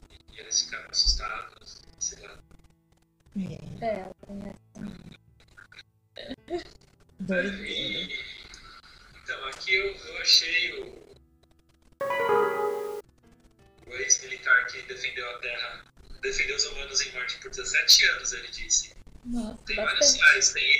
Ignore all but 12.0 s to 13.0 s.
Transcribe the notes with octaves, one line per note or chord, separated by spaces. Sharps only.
C#5
B5
A#4
G#4
G4